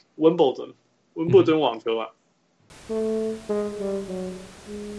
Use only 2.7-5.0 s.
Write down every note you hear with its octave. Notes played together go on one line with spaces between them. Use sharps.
A3
G#3
G3
F#3
G#3